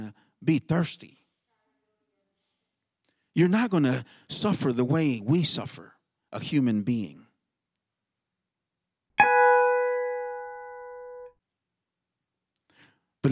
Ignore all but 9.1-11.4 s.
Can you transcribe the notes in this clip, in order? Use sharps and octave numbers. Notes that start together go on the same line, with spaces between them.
B4 G#5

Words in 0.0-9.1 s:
to be thirsty. You're not going to suffer the way we suffer, a human being.